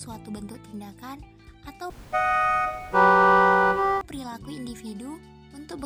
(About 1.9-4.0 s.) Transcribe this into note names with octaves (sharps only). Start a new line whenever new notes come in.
D#5 F#5
F#3 G4 B4
G4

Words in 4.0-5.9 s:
perilaku individu untuk